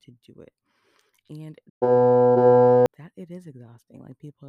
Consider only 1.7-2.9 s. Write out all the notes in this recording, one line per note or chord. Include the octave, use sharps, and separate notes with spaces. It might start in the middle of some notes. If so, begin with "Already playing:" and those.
B2
B2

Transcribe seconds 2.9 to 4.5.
that it is exhausting. Like people